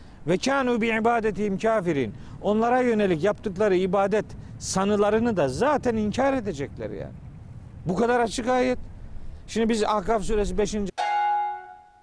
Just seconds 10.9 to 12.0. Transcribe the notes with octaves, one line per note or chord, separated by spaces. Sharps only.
F#4 F5 F#5 G#5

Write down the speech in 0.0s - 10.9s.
Ve kanu bi ibadetihim kafirin. Onlara yönelik yaptıkları ibadet sanılarını da zaten inkar edecekler yani. Bu kadar açık ayet. Şimdi biz Ahkaf suresi 5.